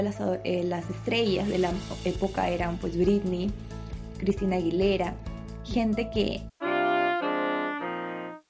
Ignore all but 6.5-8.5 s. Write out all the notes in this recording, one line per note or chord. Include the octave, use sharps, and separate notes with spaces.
C3 G3 D4 F4
F3 G#3 C4 D4
A#2 F3 C4 D#4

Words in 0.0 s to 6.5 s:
las, eh, las, estrellas de la época eran pues Britney, Cristina Aguilera, gente que